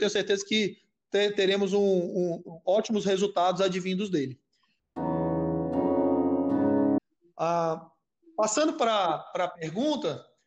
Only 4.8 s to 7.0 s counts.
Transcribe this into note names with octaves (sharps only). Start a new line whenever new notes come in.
E2 C#3 F#3 B3 D#4
F2 C#3 F#3 B3 D#4
G#2 C#3 F#3 B3 D#4